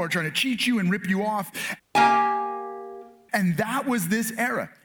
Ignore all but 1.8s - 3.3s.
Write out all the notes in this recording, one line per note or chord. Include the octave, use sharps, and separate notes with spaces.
A#3 G4 G#5